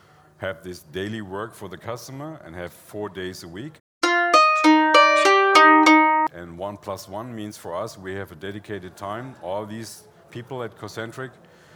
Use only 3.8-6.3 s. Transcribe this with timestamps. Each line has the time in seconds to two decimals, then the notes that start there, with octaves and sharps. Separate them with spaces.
4.03 F4
4.34 D#5
4.64 D#4
4.94 D5
5.25 G4
5.55 D#4
5.86 D#4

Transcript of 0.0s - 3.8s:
have this daily work for the customer and have four days a week.